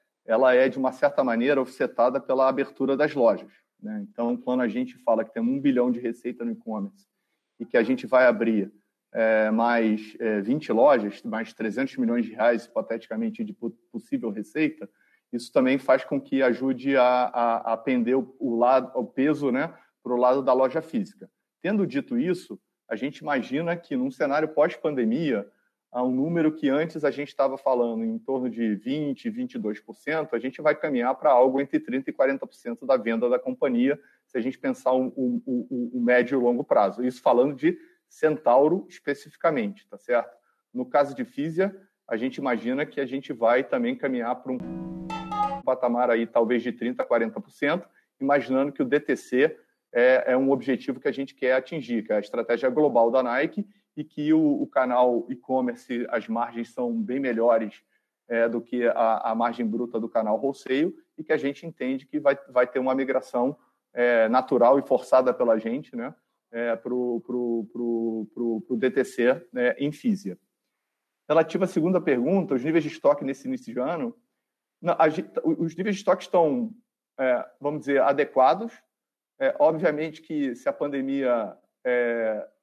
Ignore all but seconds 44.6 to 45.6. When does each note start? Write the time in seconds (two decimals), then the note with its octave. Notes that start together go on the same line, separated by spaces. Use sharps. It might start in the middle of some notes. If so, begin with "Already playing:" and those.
Already playing: F#2 E3 B3 D#4
45.10 A4
45.31 G#4
45.43 C#4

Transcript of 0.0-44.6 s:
ela é, de uma certa maneira, offsetada pela abertura das lojas. Né? Então, quando a gente fala que tem um bilhão de receita no e-commerce e que a gente vai abrir é, mais é, 20 lojas, mais 300 milhões de reais, hipoteticamente, de possível receita, isso também faz com que ajude a, a, a pender o, o, lado, o peso né, para o lado da loja física. Tendo dito isso, a gente imagina que num cenário pós-pandemia, a um número que antes a gente estava falando em torno de 20%, 22%, a gente vai caminhar para algo entre 30% e 40% da venda da companhia, se a gente pensar o médio e longo prazo. Isso falando de Centauro especificamente, tá certo? No caso de Físia, a gente imagina que a gente vai também caminhar para um